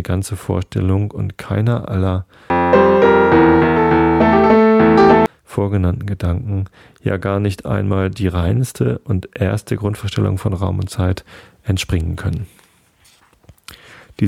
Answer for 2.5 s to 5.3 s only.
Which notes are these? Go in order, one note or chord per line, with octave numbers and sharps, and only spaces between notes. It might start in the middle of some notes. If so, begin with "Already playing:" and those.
Already playing: F2
G3 C5
F2 A#4
E2 A#4
E2
A4
E2
A3 A4
G4
A4
A3
E2
G4
A3 A4